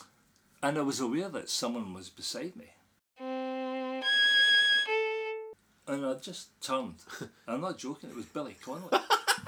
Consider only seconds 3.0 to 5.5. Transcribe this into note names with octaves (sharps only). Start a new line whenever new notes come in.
C4
G#6
A4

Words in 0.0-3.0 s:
and I was aware that someone was beside me.